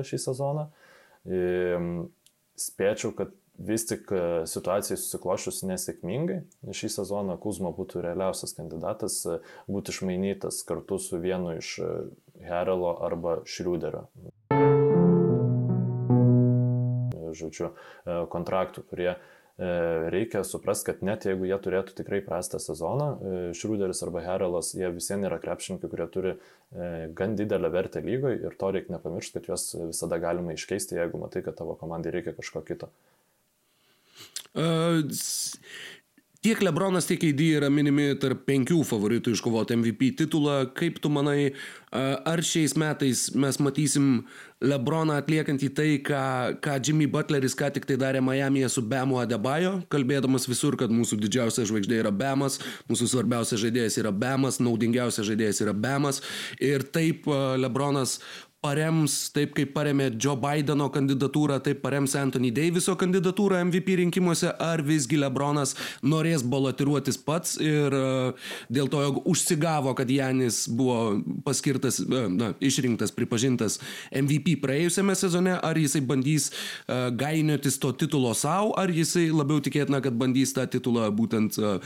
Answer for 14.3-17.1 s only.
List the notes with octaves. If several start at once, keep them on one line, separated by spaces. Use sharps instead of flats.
C#3 A4
F3 G#3
B2
F#3
B2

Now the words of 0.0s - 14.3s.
šį sezoną. Spėčiau, kad vis tik e, situacijai susiklošius nesėkmingai, šį sezoną Kuzma būtų realiausias kandidatas e, būti išmainytas kartu su vienu iš e, Herelo arba Šriuderio,